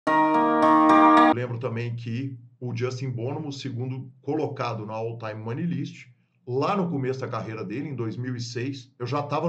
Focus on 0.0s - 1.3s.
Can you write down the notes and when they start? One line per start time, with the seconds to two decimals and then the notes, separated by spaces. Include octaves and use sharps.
0.07 D#3 A#4
0.34 A#3
0.62 D#3
0.89 A#3 G4
1.17 A#3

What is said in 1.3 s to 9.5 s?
lembro também que o Justin Bonomo, segundo colocado na All-Time Money List, lá no começo da carreira dele, em 2006, eu já estava